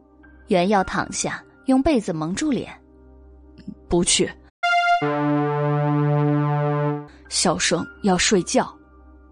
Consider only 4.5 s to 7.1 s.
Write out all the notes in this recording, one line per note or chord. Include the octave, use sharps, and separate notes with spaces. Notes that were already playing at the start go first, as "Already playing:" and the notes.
F5
D3